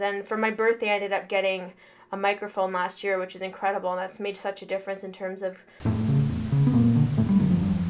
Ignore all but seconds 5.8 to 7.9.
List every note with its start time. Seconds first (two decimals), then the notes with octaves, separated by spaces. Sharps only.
5.85 F2 A2 A3
6.08 C#3
6.29 E2
6.52 C#3
6.67 B3
6.73 F#2 A#2 A#3
6.96 D3
7.17 F2 A2 A3
7.29 G2 G3
7.39 F#2 D3 F#3
7.50 F2 F3
7.62 G2